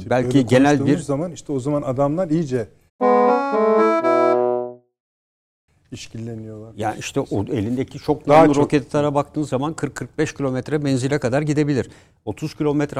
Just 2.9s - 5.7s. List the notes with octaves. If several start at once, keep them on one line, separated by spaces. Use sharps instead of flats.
G#3 B3
C#4
G#3 A3
E4
B2 E4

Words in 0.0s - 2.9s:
belki genel bir zaman işte o zaman adamlar iyice